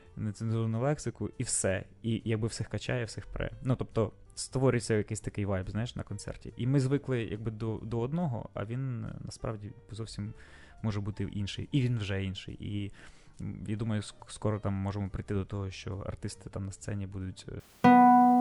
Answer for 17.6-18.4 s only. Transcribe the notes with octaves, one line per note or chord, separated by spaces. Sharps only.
B3